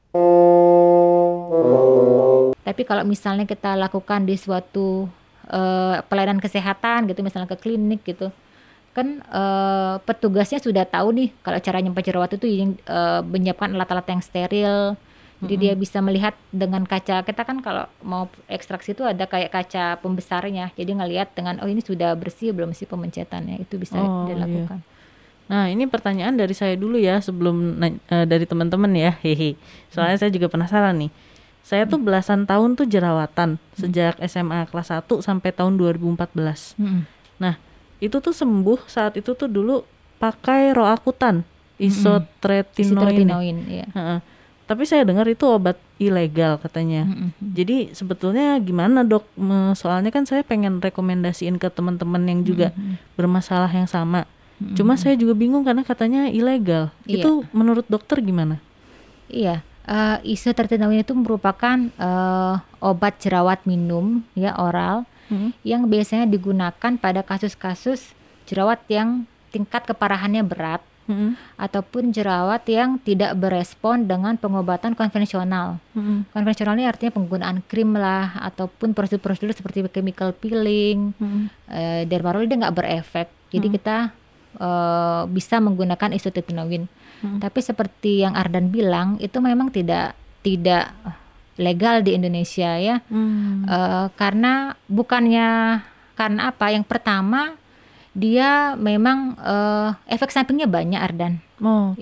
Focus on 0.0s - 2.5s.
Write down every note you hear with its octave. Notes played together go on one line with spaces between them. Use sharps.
F3
E3
B2
C3
B2
C3